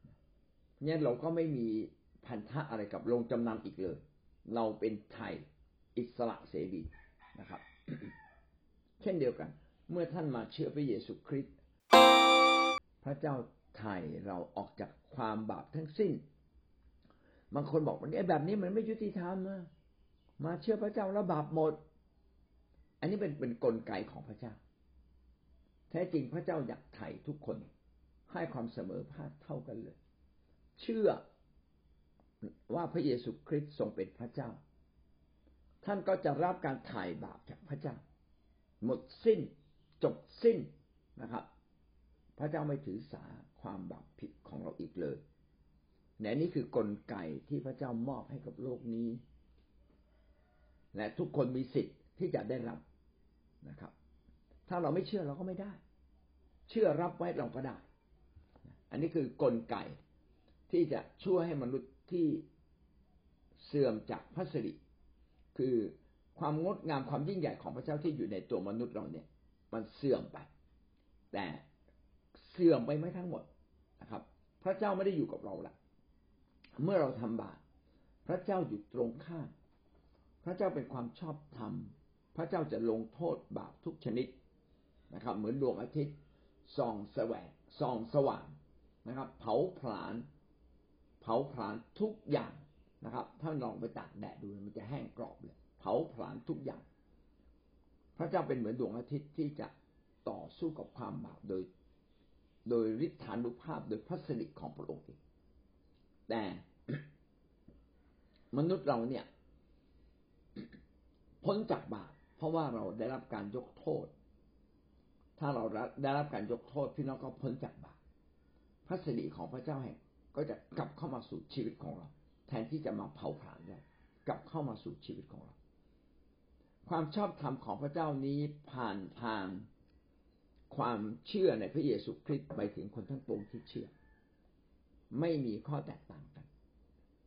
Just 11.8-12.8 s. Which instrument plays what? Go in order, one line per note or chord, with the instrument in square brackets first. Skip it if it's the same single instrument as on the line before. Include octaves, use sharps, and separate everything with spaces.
[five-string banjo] A#3 C5 [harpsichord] C4 E4 A#5 [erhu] D6